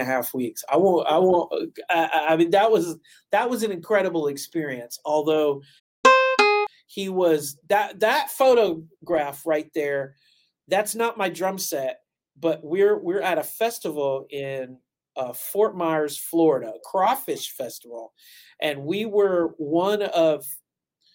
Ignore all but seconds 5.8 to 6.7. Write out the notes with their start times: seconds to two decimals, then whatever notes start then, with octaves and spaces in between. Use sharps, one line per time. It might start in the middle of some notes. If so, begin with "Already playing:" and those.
6.05 C5
6.39 G#4